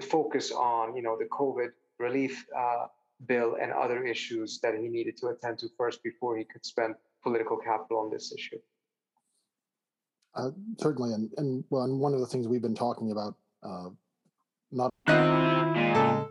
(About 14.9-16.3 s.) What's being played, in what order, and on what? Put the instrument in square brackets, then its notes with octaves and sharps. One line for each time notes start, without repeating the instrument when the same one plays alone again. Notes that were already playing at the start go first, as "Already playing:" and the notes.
[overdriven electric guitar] C3 C4 [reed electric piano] D#3 F4 [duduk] B3 [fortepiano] D#5 F#6
[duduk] E4
[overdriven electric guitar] A#2 [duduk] G#3
[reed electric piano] A2 C#3 [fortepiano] A4